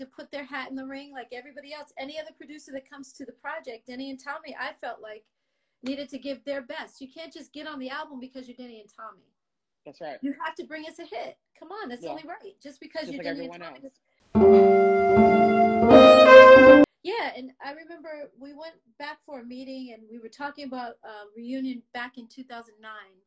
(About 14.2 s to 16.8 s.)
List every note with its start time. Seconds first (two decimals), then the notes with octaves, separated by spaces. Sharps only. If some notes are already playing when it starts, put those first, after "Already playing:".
14.35 A3
14.41 G3 F5
15.09 G3
15.16 A3
15.82 A#3
15.90 C4 D#5
16.28 C5
16.56 C4
16.66 D4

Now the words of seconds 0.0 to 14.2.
to put their hat in the ring like everybody else. Any other producer that comes to the project, Denny and Tommy, I felt like needed to give their best. You can't just get on the album because you're Denny and Tommy. That's right. You have to bring us a hit. Come on, that's Yeah. only right. Just because Just you're like Denny and Tommy. else.